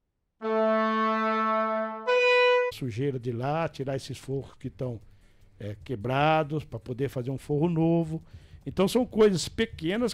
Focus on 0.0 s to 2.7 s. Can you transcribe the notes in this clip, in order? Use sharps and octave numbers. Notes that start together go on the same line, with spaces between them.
A3
B4